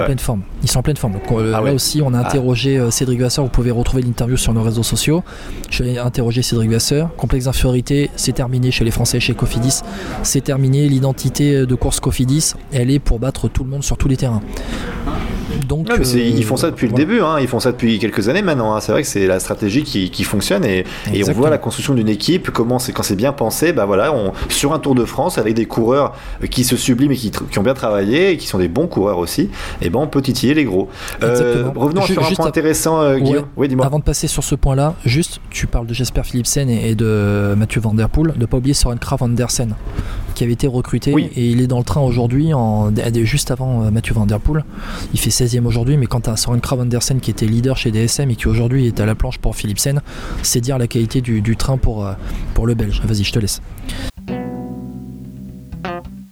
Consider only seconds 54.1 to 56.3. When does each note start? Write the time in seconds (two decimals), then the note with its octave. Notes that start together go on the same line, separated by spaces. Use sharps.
54.17 G3
54.28 C2 B2 F#3 G#3 B3
55.24 F#3
55.37 G3
55.49 F#3
55.72 E3
55.84 F#3
55.88 F3
56.05 G3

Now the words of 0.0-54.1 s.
forme. Ils sont en pleine forme. Euh, ah là aussi, on a ah. interrogé euh, Cédric Vasseur. Vous pouvez retrouver l'interview sur nos réseaux sociaux. J'ai interrogé Cédric Vasseur. Complexe d'infériorité, c'est terminé chez les Français, chez Cofidis. C'est terminé. L'identité de course Cofidis, elle est pour battre tout le monde sur tous les terrains. Donc, ils font ça depuis le début, hein. ils font ça depuis quelques années maintenant. Hein. C'est vrai que c'est la stratégie qui, fonctionne et, on voit la construction d'une équipe, comment c'est quand c'est bien pensé. Bah voilà, on, sur un Tour de France avec des coureurs qui se subliment et qui, ont bien travaillé et qui sont des bons coureurs aussi. Et ben on peut titiller les gros. Euh, revenons sur un point intéressant, euh, Guillaume. Oui. Avant de passer sur ce point-là, juste, tu parles de Jasper Philipsen et, de Mathieu Van Der Poel, ne pas oublier Soren Kraf Andersen qui avait été recruté et il est dans le train aujourd'hui, juste avant euh, Mathieu Van Der Poel. Il fait 16e aujourd'hui, mais quand tu as Soren Krav Andersen qui était leader chez DSM et qui aujourd'hui est à la planche pour Philipsen, c'est dire la qualité du, train pour, euh, pour le Belge. Vas-y, je te laisse.